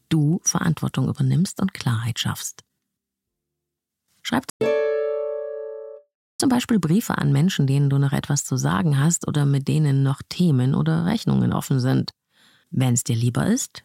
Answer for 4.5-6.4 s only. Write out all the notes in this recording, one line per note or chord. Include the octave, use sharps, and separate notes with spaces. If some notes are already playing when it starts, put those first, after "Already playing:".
A4 C#5 D5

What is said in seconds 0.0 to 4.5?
du Verantwortung übernimmst und Klarheit schaffst. Schreib